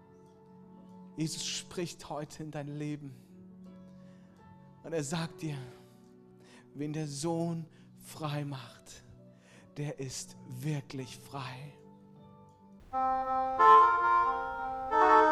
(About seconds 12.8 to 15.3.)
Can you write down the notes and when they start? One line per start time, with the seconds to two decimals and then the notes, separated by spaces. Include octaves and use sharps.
12.93 C4
13.26 C4
13.59 F4 A4
13.81 A#4
13.93 F4
14.03 A#4
14.25 C4
14.58 C4
14.90 D#4 A4
15.01 F#4
15.08 A4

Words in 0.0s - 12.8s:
Jesus spricht heute in dein Leben. Und er sagt dir, wenn der Sohn frei macht, der ist wirklich frei.